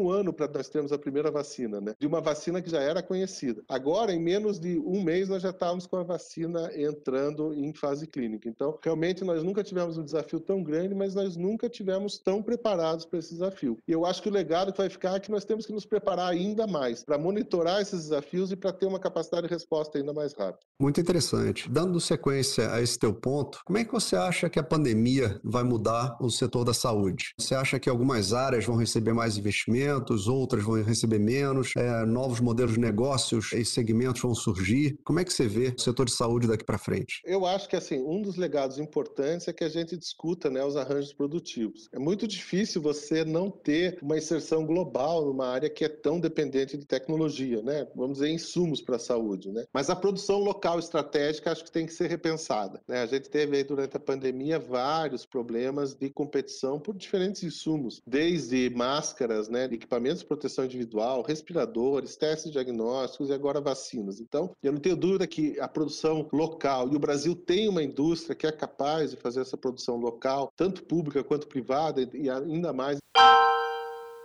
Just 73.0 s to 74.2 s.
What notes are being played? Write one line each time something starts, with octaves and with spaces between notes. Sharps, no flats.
A#4 G5 A#5 C6 E6 G6